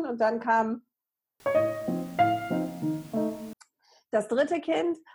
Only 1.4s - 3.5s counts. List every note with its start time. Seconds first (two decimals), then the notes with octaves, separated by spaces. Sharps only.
1.46 C#5
1.55 A2 D#5
1.88 F3 C4 D#4
2.19 A2 F5
2.50 F3 C4 D#4
2.82 D#3
3.13 A3 D#4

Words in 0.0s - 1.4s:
Und dann kam